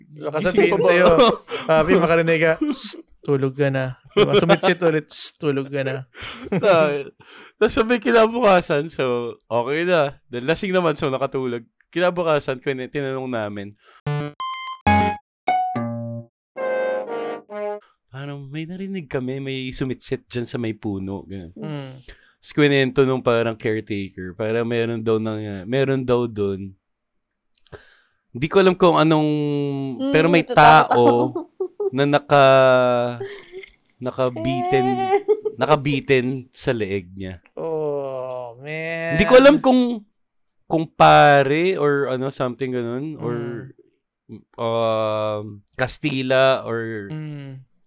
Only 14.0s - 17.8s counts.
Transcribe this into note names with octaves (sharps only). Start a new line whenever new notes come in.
D3
C6
F#2 G#3 G#5 C#7
F#5
A#2
F#2 A#2 G#3 C5
D2 G#2 D#3 A#3 A#4
G#3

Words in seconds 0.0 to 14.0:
Baka sabihin gising pa ba? sa'yo, Papi, makarinig ka, "Shh, tulog ka na. Sumitsit ulit, "Shh, tulog ka na. Tapos sabi kinabukasan, so okay na. Dahil lasing naman, so nakatulog. Kinabukasan, tinanong namin,